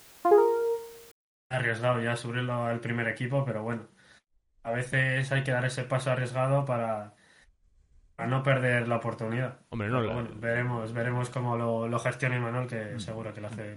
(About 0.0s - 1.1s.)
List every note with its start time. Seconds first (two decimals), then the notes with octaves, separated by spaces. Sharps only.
0.25 F4
0.31 G#4
0.38 A#4